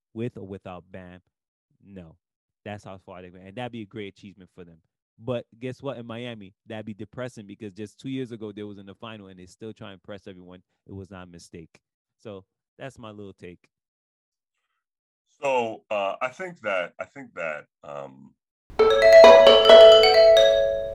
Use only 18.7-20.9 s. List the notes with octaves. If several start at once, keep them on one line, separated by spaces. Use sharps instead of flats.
A4
C#5
E5
E5
B4 C#5
A4 C#5
A4
B4 E5
A4
A4
F#5
E5
C#5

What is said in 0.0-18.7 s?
With or without Bam? No. That's how far they went. And that'd be a great achievement for them. But guess what? In Miami, that'd be depressing because just two years ago they was in the final and they still try and impress everyone. It was not a mistake. So that's my little take. So uh, I think that I think that um,